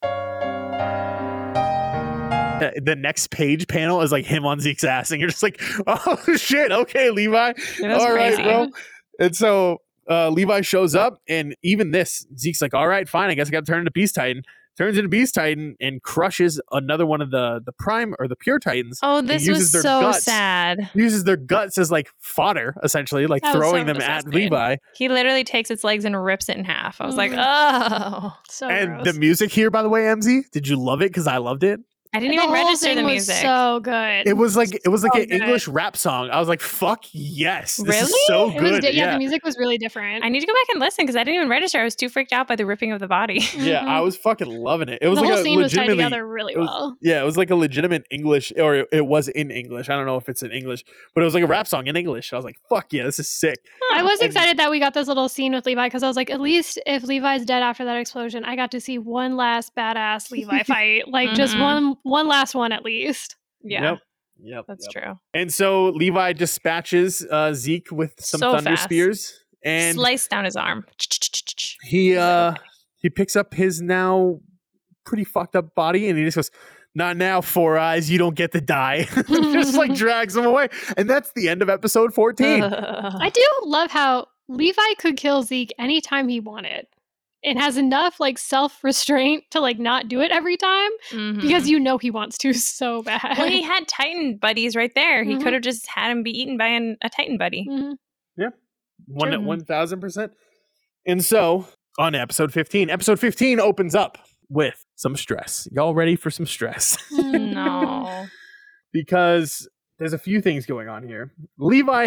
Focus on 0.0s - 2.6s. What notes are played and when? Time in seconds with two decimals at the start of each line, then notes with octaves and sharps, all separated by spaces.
0.02 G2 C#5 F5
0.41 G3 C4 C#5 F5
0.72 F5
0.78 G2 D#5 G5
1.17 G3 C4
1.55 F1 D#5 G5
1.93 D#2 D#3
2.31 F1 F5 G#5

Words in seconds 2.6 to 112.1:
a the next page panel is like him on Zeke's ass, and you're just like, oh shit, okay, Levi, all right, bro. And so uh, Levi shows up, and even this Zeke's like, all right, fine, I guess I got to turn into Beast Titan. Turns into Beast Titan and crushes another one of the the Prime or the Pure Titans. Oh, this uses was their so guts. sad. Uses their guts as like fodder, essentially, like That throwing so them at. Levi. He literally takes its legs and rips it in half. I was like, Mhm. oh, so and gross. the music here, by the way, MZ, did you love it? Because I loved it. I didn't The even whole register thing the was music. So good. It was like it was like So an good. English rap song. I was like, "Fuck yes, this Really? is so It was good." di- yeah, yeah, the music was really different. I need to go back and listen because I didn't even register. I was too freaked out by the ripping of the body. yeah. I was fucking loving it. It was the like whole a scene was tied together really it was- well. yeah, it was like a legitimate English, or it, it was in English. I don't know if it's in English, but it was like a rap song in English. I was like, "Fuck yeah, this is sick." I was And- excited that we got this little scene with Levi because I was like, at least if Levi's dead after that explosion, I got to see one last badass Levi fight, like just Mhm. one one last one at least. Yeah, Yep. Yep. that's yep. true. And so Levi dispatches uh, Zeke with some So thunder fast. spears, and Slice down his arm. he uh he picks up his now pretty fucked up body and he just goes not now four eyes you don't get to die just like drags him away and that's the end of episode 14 I do love how Levi could kill Zeke anytime he wanted. And has enough like self restraint to like not do it every time Mhm. because you know he wants to so bad. well, he had Titan buddies right there. He Mhm. could have just had him be eaten by an, a Titan buddy. Mhm. one True. 1000% and so on episode 15 episode 15 opens up with some stress y'all ready for some stress No. because there's a few things going on here. Levi